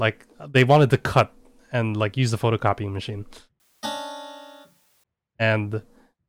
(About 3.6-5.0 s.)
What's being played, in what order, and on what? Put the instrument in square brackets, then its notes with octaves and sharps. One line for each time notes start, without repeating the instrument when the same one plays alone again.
[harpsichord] C#4 D4 D#5